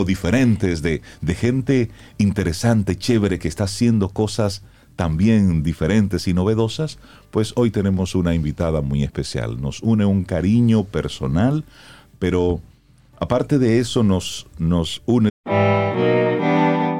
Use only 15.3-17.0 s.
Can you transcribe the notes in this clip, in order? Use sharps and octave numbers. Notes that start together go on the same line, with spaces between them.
G#2 E3 G3
B2 F#3 A#3 D#4
E3 G3 B3 D4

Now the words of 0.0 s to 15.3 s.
diferentes, de, de gente interesante, chévere, que está haciendo cosas también diferentes y novedosas, pues hoy tenemos una invitada muy especial. Nos une un cariño personal, pero Aparte de eso, nos, nos une